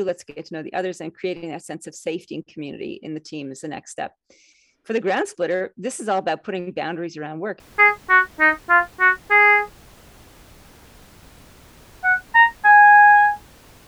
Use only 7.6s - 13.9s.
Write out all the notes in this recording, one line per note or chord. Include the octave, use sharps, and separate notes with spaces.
G#4
F#4
D#4
F4
F#4
G#4
F#5
A#5
G#5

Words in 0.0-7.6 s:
Let's get to know the others and creating that sense of safety and community in the team is the next step for the ground splitter, this is all about putting boundaries around work.